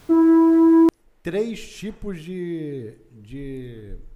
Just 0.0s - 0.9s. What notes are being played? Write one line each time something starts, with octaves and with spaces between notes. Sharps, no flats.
E4